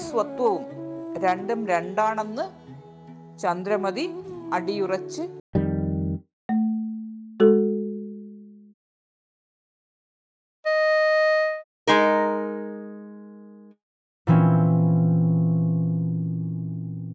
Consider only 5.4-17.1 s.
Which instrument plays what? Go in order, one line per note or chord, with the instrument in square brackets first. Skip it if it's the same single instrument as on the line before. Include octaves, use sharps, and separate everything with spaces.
[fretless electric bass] F2 D#3 G3
[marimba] A3
G#3 F#4 A4
[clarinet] D#5
[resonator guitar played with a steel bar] G#3 D#4 A#4
[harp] A#2 E3 C4 C#4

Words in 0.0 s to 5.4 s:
സ്വത്വവും രണ്ടും രണ്ടാണെന്ന് ചന്ദ്രമതി അടിയുറച്ച്